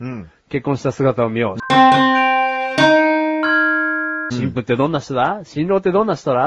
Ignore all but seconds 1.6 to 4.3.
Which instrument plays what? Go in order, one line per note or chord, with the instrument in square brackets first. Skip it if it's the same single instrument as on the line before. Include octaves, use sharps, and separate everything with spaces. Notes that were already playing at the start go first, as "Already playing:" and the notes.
Already playing: [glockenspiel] C6 G6
[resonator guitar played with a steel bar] C4
C4
[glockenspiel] G6 D7 F7
[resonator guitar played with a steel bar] D#4
[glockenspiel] C6 F6 G#6